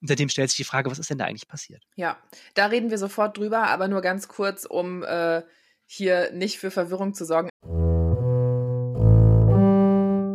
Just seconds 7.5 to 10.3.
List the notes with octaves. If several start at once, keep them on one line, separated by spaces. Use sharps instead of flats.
E2
B2
A1
G3